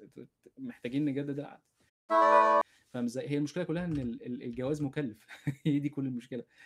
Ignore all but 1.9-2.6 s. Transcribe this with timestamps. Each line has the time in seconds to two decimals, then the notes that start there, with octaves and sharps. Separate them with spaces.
2.10 A3 E4 E5
2.21 D5
2.31 B4
2.41 D5